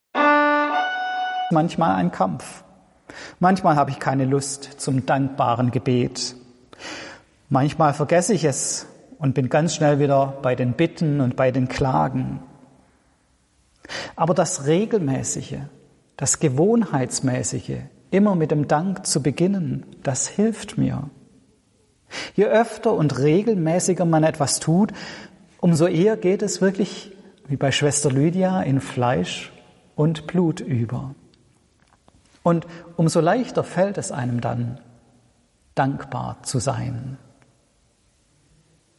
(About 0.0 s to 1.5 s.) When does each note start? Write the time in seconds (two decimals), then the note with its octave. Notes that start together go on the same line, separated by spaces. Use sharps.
0.14 D4
0.71 F#5